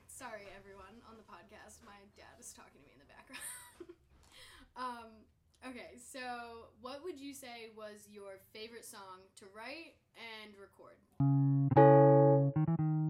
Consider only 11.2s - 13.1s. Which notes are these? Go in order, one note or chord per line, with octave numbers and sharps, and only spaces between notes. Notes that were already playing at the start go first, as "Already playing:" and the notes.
Already playing: C#3
C3
C#3 E4 A4 C#5 G#5
D#3
E3
D#3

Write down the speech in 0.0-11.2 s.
Sorry, everyone on the podcast. My dad is talking to me in the background. um, okay, so what would you say was your favorite song to write and record?